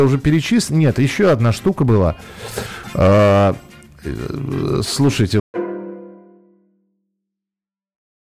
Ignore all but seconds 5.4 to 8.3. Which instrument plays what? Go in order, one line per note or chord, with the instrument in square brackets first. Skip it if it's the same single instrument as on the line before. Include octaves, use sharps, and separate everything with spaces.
[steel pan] G3 D#4 F4 B4 C5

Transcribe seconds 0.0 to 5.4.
уже перечислил. Нет, еще одна штука была. А, э, слушайте,